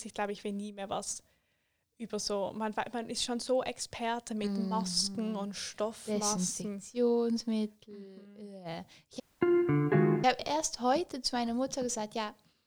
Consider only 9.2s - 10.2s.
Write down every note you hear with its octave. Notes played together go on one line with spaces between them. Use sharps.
F4
D3
D#3 G#3 F4 F#4 G#4